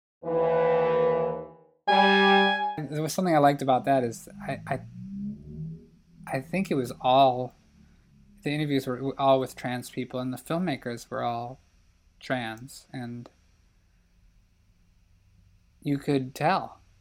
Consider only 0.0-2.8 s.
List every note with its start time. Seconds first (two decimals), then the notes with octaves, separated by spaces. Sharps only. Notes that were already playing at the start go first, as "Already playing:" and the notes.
0.24 D#2 E3 B4
1.88 G3 G#5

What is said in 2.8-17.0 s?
there was something I liked about that is I I, I think it was all the interviews were all with trans people and the filmmakers were all trans and you could tell,